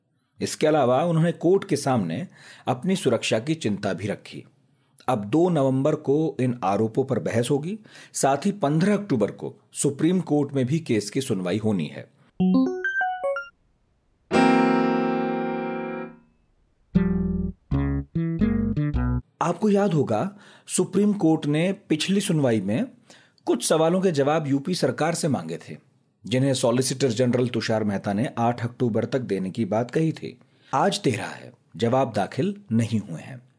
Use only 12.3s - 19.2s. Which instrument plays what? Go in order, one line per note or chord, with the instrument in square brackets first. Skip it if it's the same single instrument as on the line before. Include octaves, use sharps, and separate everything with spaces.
[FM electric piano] F#3
C4
F#4
G6
F#5
C#5
F6
[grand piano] E3 F#3 A#3 C4
[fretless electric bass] D#1 F3 G3
C#2 C#3
E3
F#1 G#3 A#3
D3
B1 B2